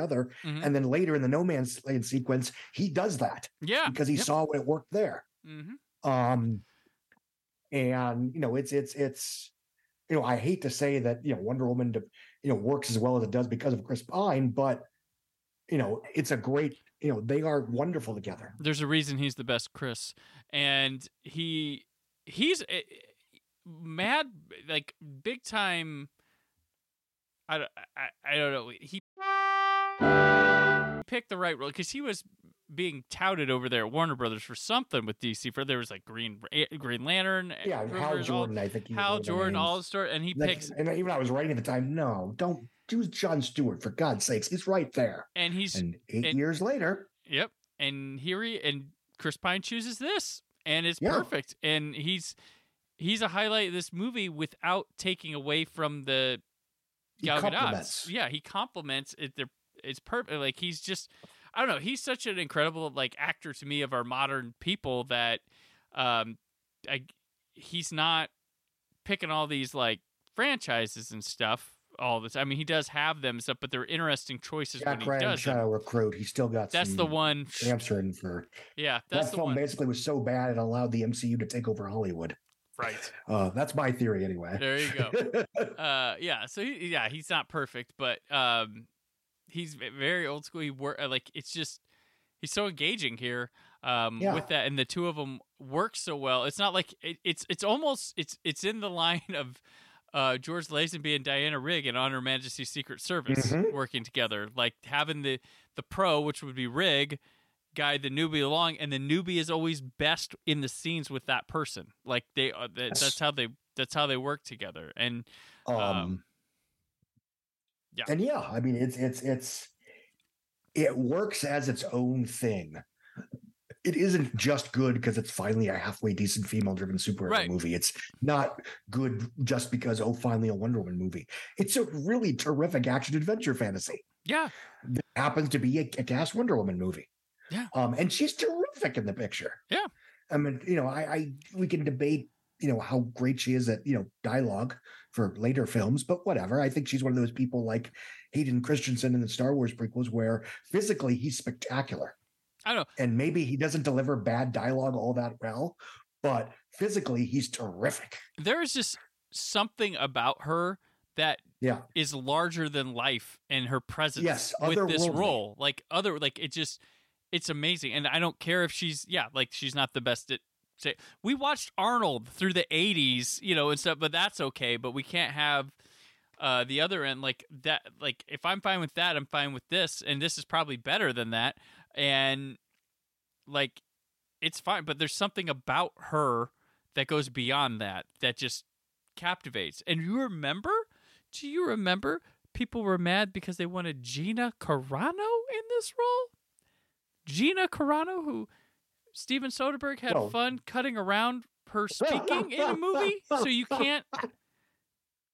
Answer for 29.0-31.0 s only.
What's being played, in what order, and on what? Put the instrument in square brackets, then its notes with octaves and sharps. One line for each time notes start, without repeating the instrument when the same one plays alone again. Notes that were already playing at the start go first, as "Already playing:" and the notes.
[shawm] G4
[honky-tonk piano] D2 D3 E5 [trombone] G2 [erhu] G4 [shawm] B4